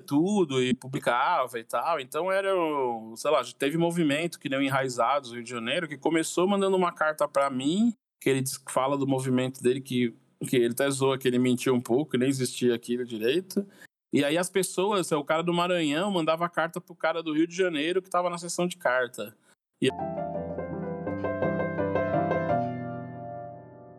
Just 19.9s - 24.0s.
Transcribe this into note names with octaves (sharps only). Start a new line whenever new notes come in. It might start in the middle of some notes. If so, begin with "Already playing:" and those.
Already playing: F2 F5 A5
E3 G3 E5 G5
D5 F5
F2 B4 D5
D5
C5
E3 G3
B4
G2 C5
C5 E5
E3 G3 C5 E5
C5
G2 B4 D5
C5 E5
E5
E3 G3 D5 F5
C5 E5
B2 D5 F5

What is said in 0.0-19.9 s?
tudo e publicava e tal. Então era, o- sei lá, teve movimento que nem o Enraizados do Rio de Janeiro, que começou mandando uma carta pra mim, que ele fala do movimento dele, que, que ele até zoa que ele mentiu um pouco, que nem existia aquilo direito. E aí as pessoas, o cara do Maranhão mandava carta pro cara do Rio de Janeiro que tava na sessão de carta. E